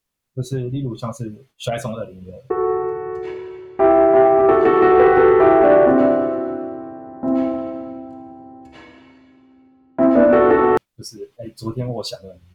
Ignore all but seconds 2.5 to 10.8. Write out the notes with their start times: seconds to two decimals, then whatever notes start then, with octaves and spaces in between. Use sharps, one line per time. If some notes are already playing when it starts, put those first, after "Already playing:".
Already playing: F#4 A4
3.79 E4 G4
4.13 E4 G4
4.39 G4
4.49 F#4 A4
4.65 F#4 A4
4.82 F#4 A4
4.99 G4 B4
5.17 F#4 A4
5.40 E4 G4
5.63 D4 F#4
5.86 C4 E4
7.23 C4 E4
9.98 C4 E4
10.15 B3 D4
10.33 F#4 A4
10.50 F#4 A4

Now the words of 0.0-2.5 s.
就是例如像是摔松二零的，